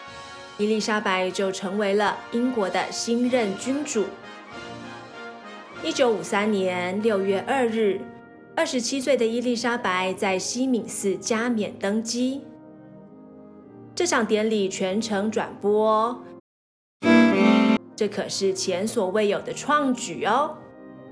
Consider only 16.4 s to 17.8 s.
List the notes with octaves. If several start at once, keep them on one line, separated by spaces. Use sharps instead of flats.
G2 A#3 E4
G3 A3 C4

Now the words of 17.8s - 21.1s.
这可是前所未有的创举哦！